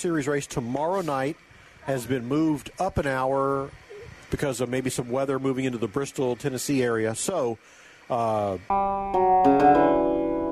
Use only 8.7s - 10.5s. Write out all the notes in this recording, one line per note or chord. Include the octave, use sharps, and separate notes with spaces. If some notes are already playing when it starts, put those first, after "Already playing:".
Already playing: G3
F#3
C#3
D3
E3